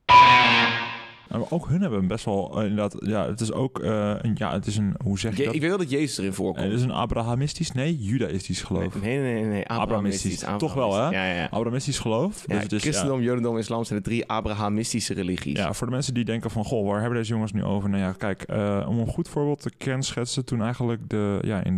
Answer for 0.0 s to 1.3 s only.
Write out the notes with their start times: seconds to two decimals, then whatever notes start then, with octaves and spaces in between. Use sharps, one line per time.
0.09 A#2 B5
0.22 C3
0.26 B2
0.44 A#2